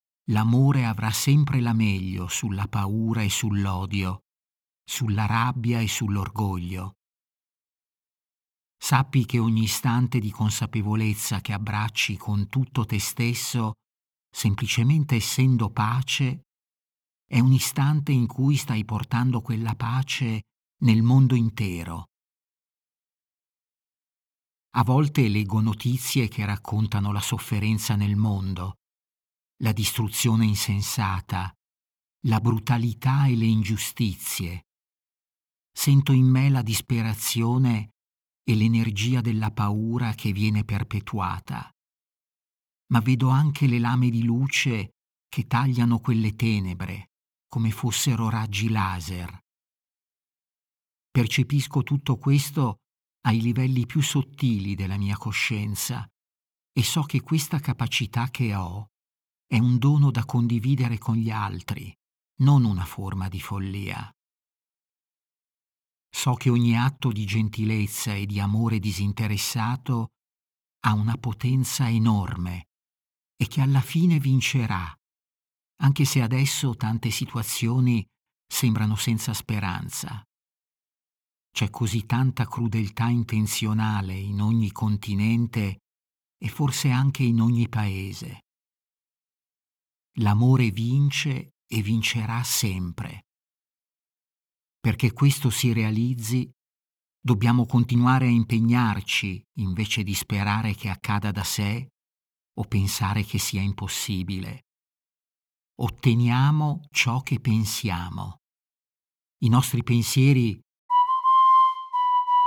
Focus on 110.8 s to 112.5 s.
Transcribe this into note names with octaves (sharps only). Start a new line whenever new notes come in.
B5
C6
C6
B5
B5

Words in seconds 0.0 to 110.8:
l'amore avrà sempre la meglio sulla paura e sull'odio, sulla rabbia e sull'orgoglio. Sappi che ogni istante di consapevolezza che abbracci con tutto te stesso, semplicemente essendo pace, è un istante in cui stai portando quella pace nel mondo intero. A volte leggo notizie che raccontano la sofferenza nel mondo, la distruzione insensata, la brutalità e le ingiustizie. Sento in me la disperazione e l'energia della paura che viene perpetuata. Ma vedo anche le lame di luce che tagliano quelle tenebre come fossero raggi laser. Percepisco tutto questo ai livelli più sottili della mia coscienza e so che questa capacità che ho è un dono da condividere con gli altri, non una forma di follia. So che ogni atto di gentilezza e di amore disinteressato ha una potenza enorme e che alla fine vincerà, anche se adesso tante situazioni sembrano senza speranza. C'è così tanta crudeltà intenzionale in ogni continente e forse anche in ogni paese. L'amore vince e vincerà sempre. Perché questo si realizzi, dobbiamo continuare a impegnarci invece di sperare che accada da sé o pensare che sia impossibile. Otteniamo ciò che pensiamo. I nostri pensieri